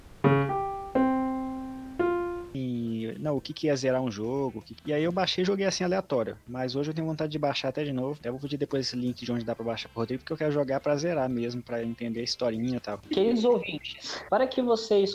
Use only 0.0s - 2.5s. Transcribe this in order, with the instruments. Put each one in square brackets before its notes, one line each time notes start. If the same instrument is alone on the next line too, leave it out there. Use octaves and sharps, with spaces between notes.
[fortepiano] C#3
G4
C4
F4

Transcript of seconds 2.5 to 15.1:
em. Não, o que, que ia zerar um jogo. o que- E aí eu baixei e joguei assim aleatório. Mas hoje eu tenho vontade de baixar até de novo. Até vou pedir depois esse link de onde dá pra baixar pro Rodrigo, porque eu quero jogar pra zerar mesmo, pra entender a historinha e tal. Queridos ouvintes, para que vocês